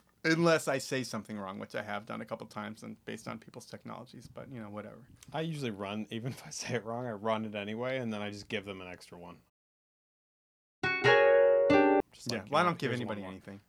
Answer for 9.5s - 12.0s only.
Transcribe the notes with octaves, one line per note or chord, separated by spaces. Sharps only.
F#4 C#7
F#4 G#4 A#4 C#5 G#5
D4 G4